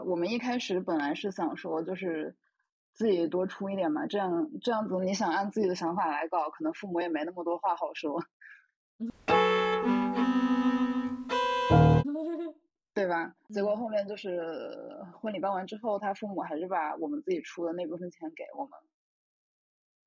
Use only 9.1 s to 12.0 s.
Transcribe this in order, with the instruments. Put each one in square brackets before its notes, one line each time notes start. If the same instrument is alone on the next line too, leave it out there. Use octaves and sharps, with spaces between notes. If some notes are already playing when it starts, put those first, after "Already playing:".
[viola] F#3 A4 [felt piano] B4 G#5 E7
[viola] G3 B3
B3 C4
B4 C5
[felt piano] D#1 D#3 F5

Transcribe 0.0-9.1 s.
我们一开始本来是想说，就是自己多出一点嘛，这样这样子，你想按自己的想法来搞，可能父母也没那么多话好说，